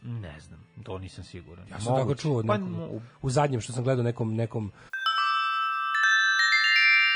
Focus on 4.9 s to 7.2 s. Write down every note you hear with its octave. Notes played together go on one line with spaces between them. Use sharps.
G6
E6
D6
A6
G6
A#6
C7
F7
D7